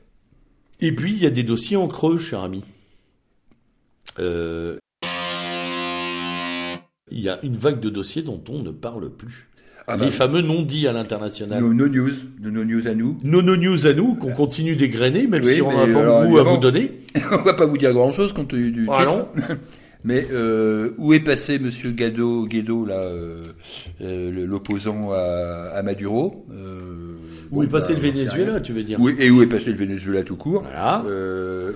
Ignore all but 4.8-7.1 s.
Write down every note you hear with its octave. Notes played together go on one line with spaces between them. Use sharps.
F2 F3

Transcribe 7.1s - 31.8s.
il y a une vague de dossiers dont on ne parle plus. Ah les bah, fameux non-dits à l'international. Nos, no news, nos no news à nous. Nos no news à nous, qu'on continue d'égrener, même oui, si on n'a pas beaucoup à vous donner. on va pas vous dire grand-chose compte tenu du ah titre. Non. Mais euh, où est passé Monsieur Gado, Guedo, là, euh, euh, l'opposant à, à, Maduro euh, Où bon, est passé bah, le Venezuela, tu veux dire où, Et où est passé le Venezuela tout court voilà. Euh,